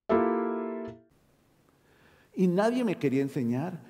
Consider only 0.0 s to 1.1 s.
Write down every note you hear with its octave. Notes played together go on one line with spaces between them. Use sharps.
A#3 E4 F4 G4 A4 E5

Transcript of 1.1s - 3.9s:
Y nadie me quería enseñar.